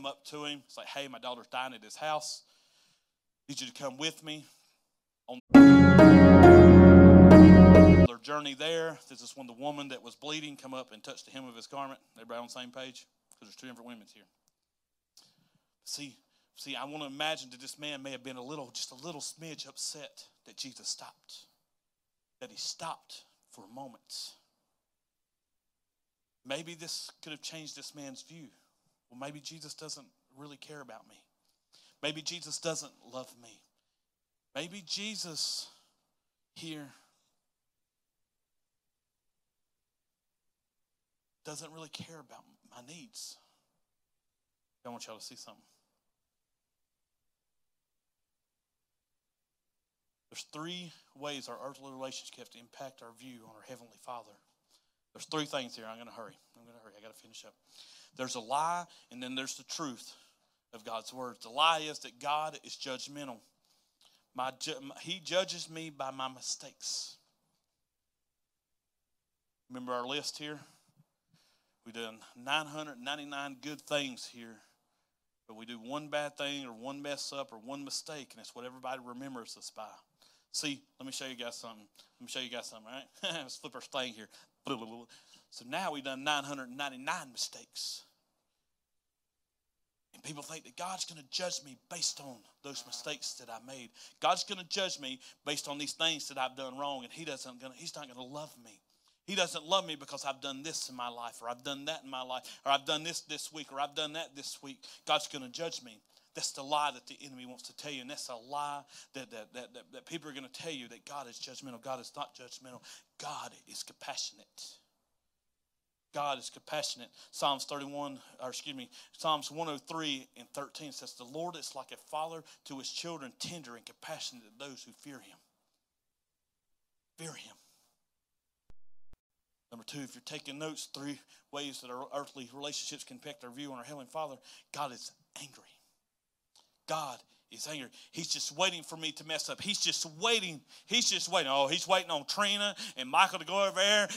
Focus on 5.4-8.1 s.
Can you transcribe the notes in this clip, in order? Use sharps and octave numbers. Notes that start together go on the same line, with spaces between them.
F1 F2 C#3 F#3 C#4
D#4
F4
D#4
D#4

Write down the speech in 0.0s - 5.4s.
up to him. It's like, hey, my daughter's dying at his house. Need you to come with me. On